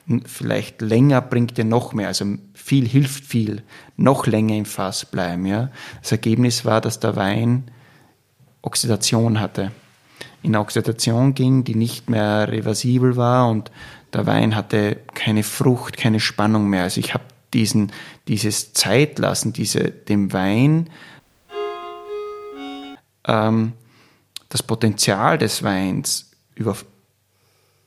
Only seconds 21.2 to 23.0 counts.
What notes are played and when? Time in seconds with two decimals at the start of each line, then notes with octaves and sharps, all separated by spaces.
21.50 F4 G#4
22.05 G#4
22.53 C#4 F#5